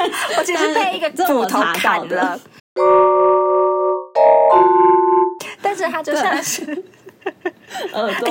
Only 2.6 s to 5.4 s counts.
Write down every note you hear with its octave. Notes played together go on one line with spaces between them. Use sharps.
F#4 C5 D5 A#5 C#6 D6
A#4 C#5 D#5 E5 G#5 A#5
F4 F#4 A5 C6